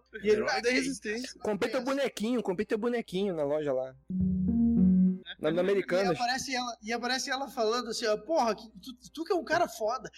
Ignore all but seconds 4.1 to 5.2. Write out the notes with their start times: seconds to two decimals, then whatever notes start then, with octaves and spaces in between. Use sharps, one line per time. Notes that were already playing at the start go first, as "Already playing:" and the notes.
Already playing: F#3
4.20 D#2
4.48 A#3
4.77 F#3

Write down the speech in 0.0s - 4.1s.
E ele, herói da resistência. Comprei teu bonequinho, comprei teu bonequinho na loja lá.